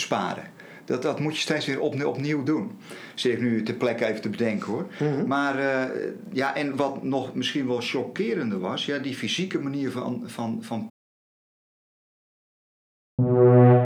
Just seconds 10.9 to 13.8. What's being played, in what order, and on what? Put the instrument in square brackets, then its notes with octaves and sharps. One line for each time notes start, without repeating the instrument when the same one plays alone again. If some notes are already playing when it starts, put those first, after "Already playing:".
[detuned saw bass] B2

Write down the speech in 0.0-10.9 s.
sparen. Dat, dat moet je steeds weer opnieuw, opnieuw doen. Zit ik nu ter plekke even te bedenken hoor. Mhm. Maar uh, ja, en wat nog misschien wel chockerender was, ja, die fysieke manier van, van, van